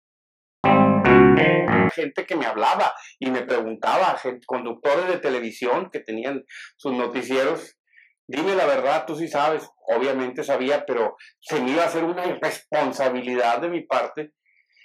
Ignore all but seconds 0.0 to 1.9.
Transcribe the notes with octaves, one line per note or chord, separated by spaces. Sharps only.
G#1 G3 C4
C#2 B2 F#4
D#3 F3
A1 F#2